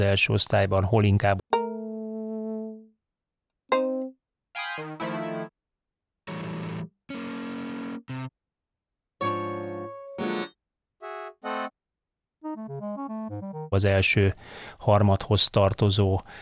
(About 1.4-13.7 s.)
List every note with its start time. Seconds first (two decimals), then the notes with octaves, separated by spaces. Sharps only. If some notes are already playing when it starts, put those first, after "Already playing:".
1.53 A3 A#4
3.72 C4 D#4 C5
4.55 F5 G5 G#5 B5 C6 D#6
4.78 D#3
5.00 D#3 F3 A3 E4
6.28 A2 E3 F#3 G3 A3 C#5
7.10 A#3 C#4
8.09 C3
9.21 G#2 F3 D4 C#5
10.18 D3 F3 F#3 G#3 A#3
11.02 F#4 G#4 E5
11.44 A3 C4 A4 D#5 F#5
12.44 D#4
12.56 A3
12.68 C#3
12.81 G#3
12.97 C#4
13.08 A3
13.30 G#2
13.41 G3
13.53 D#3